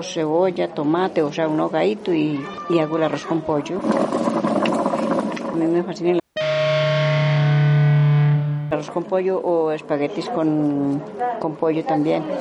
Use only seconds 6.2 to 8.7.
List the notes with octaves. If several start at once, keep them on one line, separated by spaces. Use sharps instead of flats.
D3 D#5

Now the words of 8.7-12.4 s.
arroz con pollo o espaguetis con, con pollo también.